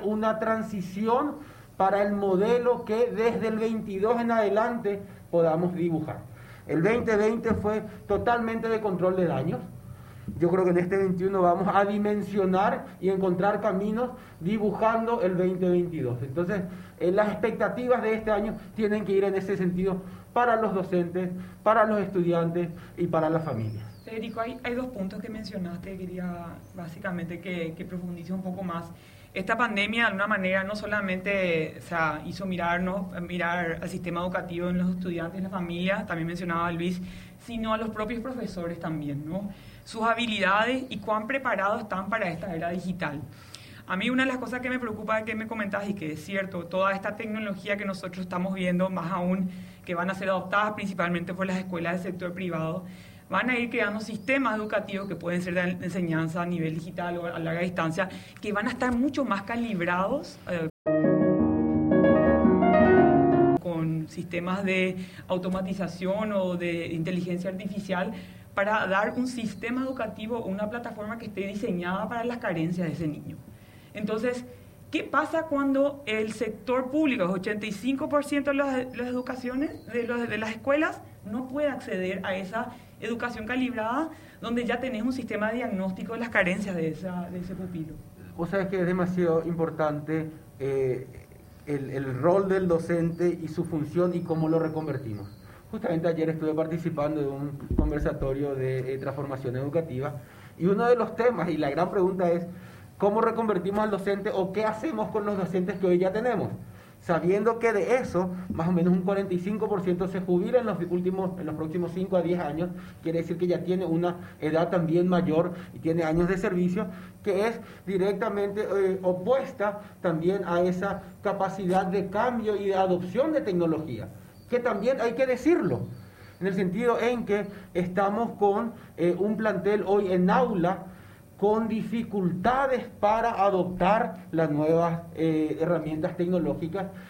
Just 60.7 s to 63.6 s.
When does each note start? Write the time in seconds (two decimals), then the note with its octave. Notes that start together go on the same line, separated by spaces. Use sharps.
60.86 D#3 D#5
61.04 F#3 C#5
61.21 F#3 C#5
61.39 D#2
61.56 D#3
61.74 D#2
61.91 F#3 C#5
62.04 C#5
62.09 D#2
62.15 D#5
62.26 D#2 C#5
62.44 F#3
62.62 F#3 F5
62.73 D#5
62.79 D#2
62.85 F#4
62.97 C#3 F4
63.14 C#3
63.32 C#3 F4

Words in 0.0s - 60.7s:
una transición para el modelo que desde el 22 en adelante podamos dibujar. El 2020 fue totalmente de control de daños. Yo creo que en este 21 vamos a dimensionar y encontrar caminos dibujando el 2022. Entonces, eh, las expectativas de este año tienen que ir en ese sentido para los docentes, para los estudiantes y para las familias. Federico, hay, hay dos puntos que mencionaste, quería básicamente que, que profundice un poco más esta pandemia de alguna manera no solamente o hizo mirarnos, mirar al sistema educativo en los estudiantes, en las familias, también mencionaba Luis, sino a los propios profesores también, ¿no? Sus habilidades y cuán preparados están para esta era digital. A mí una de las cosas que me preocupa de que me comentas y que es cierto, toda esta tecnología que nosotros estamos viendo, más aún que van a ser adoptadas principalmente por las escuelas del sector privado, van a ir creando sistemas educativos que pueden ser de enseñanza a nivel digital o a larga distancia, que van a estar mucho más calibrados eh,